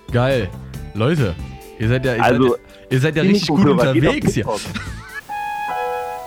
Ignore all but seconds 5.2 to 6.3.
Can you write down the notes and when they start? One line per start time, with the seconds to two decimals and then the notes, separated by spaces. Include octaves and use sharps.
5.29 G#5 A5
5.68 B4 E5 F#5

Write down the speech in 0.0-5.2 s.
Geil. Leute, ihr seid ja, ihr Also, seid ja, ihr seid ja richtig gut unterwegs hier.